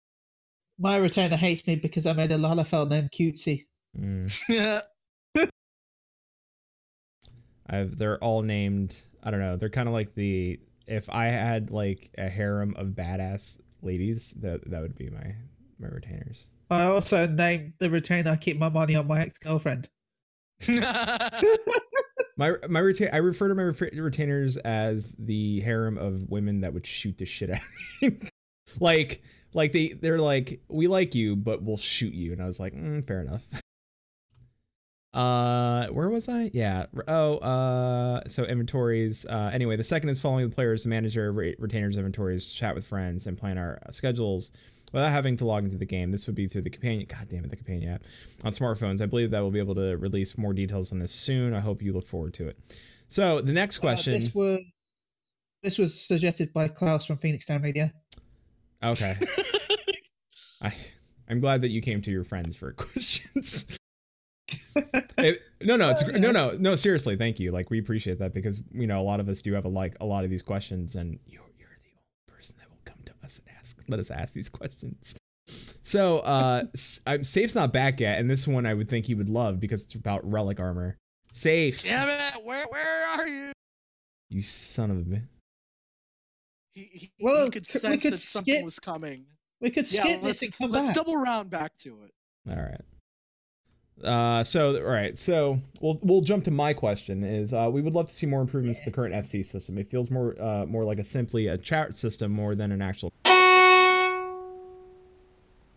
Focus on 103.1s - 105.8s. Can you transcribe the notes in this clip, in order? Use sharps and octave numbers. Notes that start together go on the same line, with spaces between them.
F#4